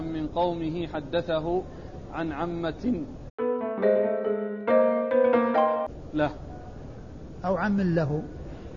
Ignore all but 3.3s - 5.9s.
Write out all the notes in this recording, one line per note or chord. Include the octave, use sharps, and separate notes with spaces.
B3 A4
A3
G3
G#3 C5 D#5
G#3
A3
G#3 A4
A#3 C5 D#5
B3 C5
B3
A#3
A#3 D#5 G5 C6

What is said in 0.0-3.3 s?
من قومه حدثه عن عمة